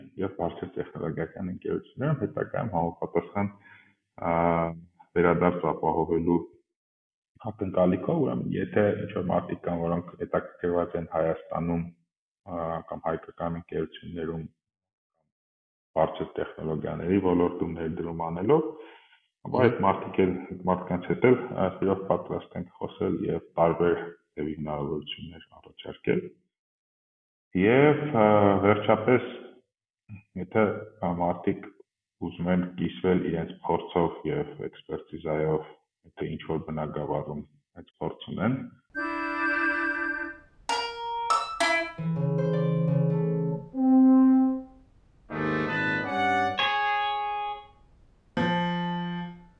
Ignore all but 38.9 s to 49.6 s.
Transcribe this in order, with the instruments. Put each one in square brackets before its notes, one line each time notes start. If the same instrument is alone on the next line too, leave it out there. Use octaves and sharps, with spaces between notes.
[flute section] D4 E4 G6
[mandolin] A#4
E6
E4
[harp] E3
C#3
C5
D5
C#3
A3
[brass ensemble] C4
D#2 G#2 A3 D4 D#4
G#1 A#2 B4 D#5 A5
G2 C#4 D5 F#5
[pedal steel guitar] G#4 C#5
[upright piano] F3